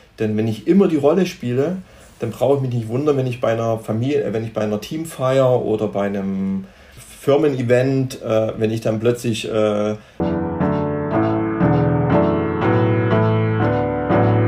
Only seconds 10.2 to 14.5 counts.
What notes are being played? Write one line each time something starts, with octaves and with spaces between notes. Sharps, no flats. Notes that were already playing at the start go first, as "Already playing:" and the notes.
Already playing: F#1 E2 E3 B3 D4
F#2 D3 A3
A1 A2 A3 E4
E1 E2 D3
F#2 E3 A3 D4
B1 A2 F#3 B3
A2 E3 A3 E4
D2 D3 B3
A1 A2 F#3 B3 D4